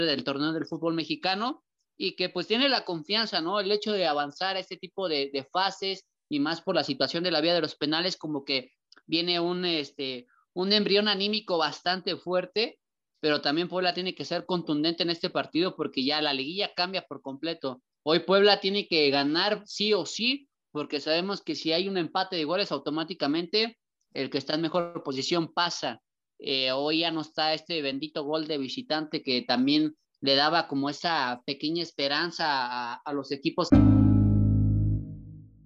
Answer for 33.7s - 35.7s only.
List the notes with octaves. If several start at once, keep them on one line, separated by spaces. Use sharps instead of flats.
G#1 G#2 C4 D4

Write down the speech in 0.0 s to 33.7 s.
del torneo del fútbol mexicano y que pues tiene la confianza, ¿no? El hecho de avanzar a este tipo de fases y más por la situación de la vía de los penales, como que viene un, este, un embrión anímico bastante fuerte, pero también Puebla tiene que ser contundente en este partido porque ya la liguilla cambia por completo. Hoy Puebla tiene que ganar sí o sí, porque sabemos que si hay un empate de goles automáticamente el que está en mejor posición pasa. Eh, hoy ya no está este bendito gol de visitante que también le daba como esa pequeña esperanza a, los equipos